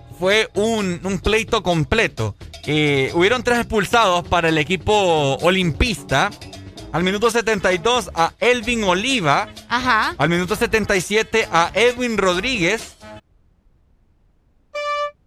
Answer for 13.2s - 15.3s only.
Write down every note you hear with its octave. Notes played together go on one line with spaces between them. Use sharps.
D5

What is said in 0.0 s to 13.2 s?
fue un, un pleito completo. Eh, hubieron tres expulsados para el equipo olimpista. Al minuto 72 a Elvin Oliva. Ajá. Al minuto 77 a Edwin Rodríguez.